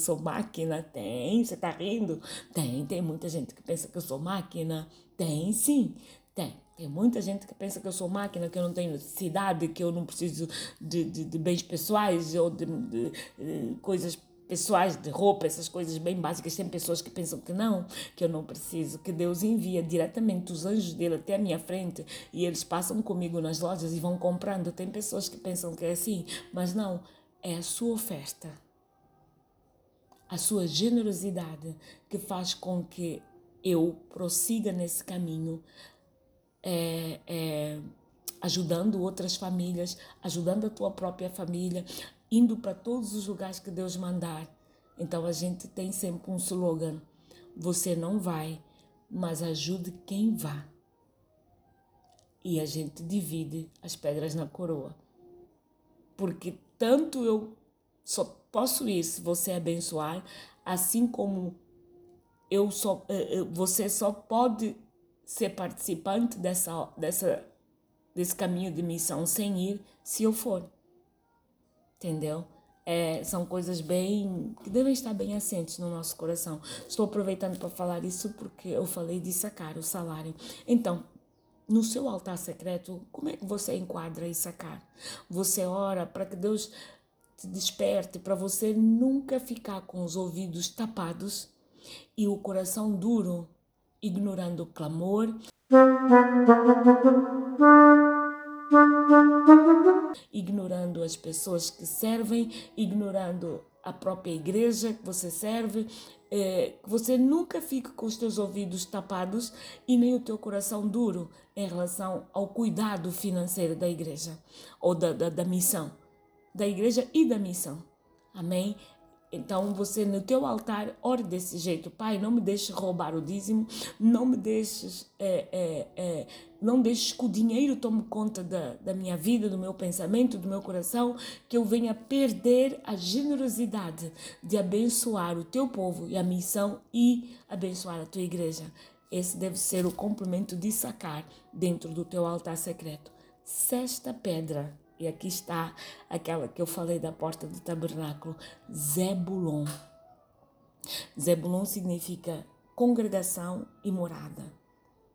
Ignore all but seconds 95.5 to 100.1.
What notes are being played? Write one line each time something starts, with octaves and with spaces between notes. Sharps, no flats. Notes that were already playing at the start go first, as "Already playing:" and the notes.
C4
B3
A#3
B3
B3
C4
D4
D4
D4
D#4
E4
F#4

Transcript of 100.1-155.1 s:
ignorando as pessoas que servem, ignorando a própria igreja que você serve, é, você nunca fique com os teus ouvidos tapados e nem o teu coração duro em relação ao cuidado financeiro da igreja ou da, da, da missão, da igreja e da missão. Amém? Então você no teu altar ore desse jeito, Pai, não me deixes roubar o dízimo, não me deixes, é, é, é, não deixes que o dinheiro tome conta da, da minha vida, do meu pensamento, do meu coração, que eu venha perder a generosidade de abençoar o teu povo e a missão e abençoar a tua igreja. Esse deve ser o complemento de sacar dentro do teu altar secreto. Sexta pedra e aqui está aquela que eu falei da porta do tabernáculo, Zebulon. Zebulon significa congregação e morada.